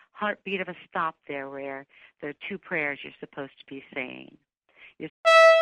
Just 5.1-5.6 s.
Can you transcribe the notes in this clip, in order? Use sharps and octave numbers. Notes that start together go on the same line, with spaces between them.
E5